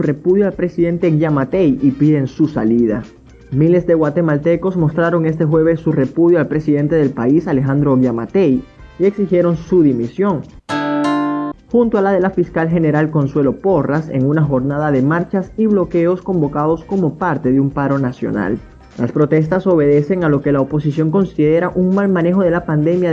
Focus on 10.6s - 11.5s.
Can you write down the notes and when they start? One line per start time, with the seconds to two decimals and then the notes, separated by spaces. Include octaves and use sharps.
10.69 D3 G3 B3 D4 E4
11.04 F4